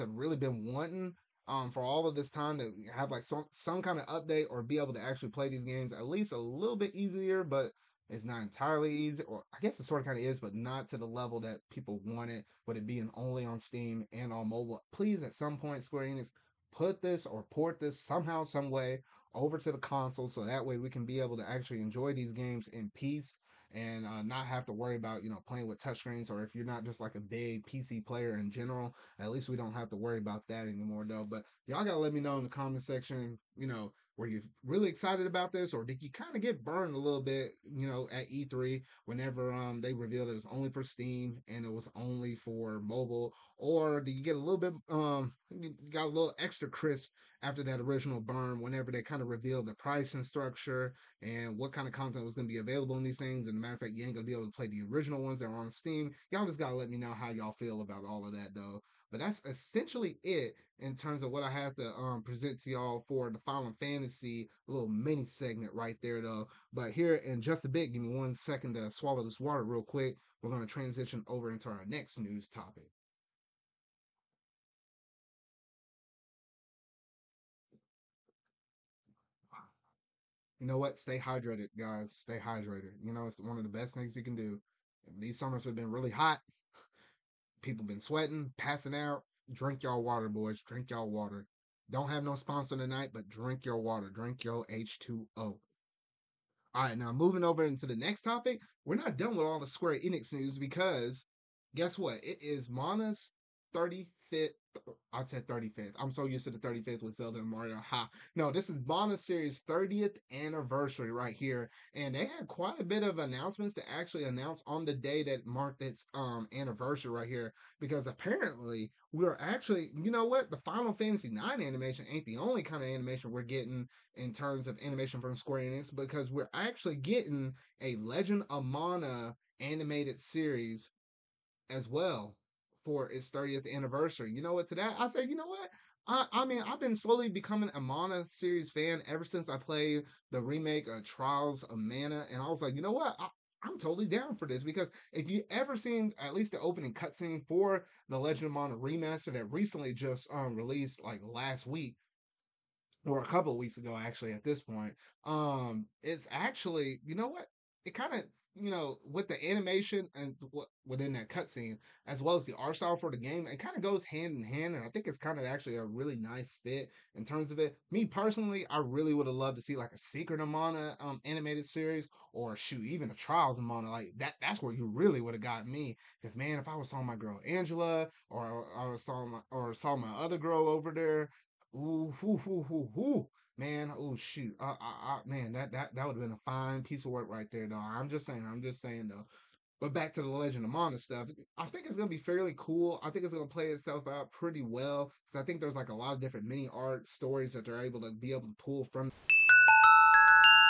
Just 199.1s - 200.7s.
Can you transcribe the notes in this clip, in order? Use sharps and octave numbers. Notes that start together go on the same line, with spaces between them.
E7
F#6
A5
E6
G#6
F#6
F7